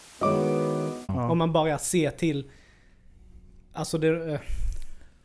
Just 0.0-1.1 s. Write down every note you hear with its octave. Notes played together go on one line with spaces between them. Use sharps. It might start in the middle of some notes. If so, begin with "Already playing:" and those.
D#3 G#3 B3 E4 F#4 C#5 D#5 D6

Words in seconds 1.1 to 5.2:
Ja. Om man bara ser till Alltså det, eh,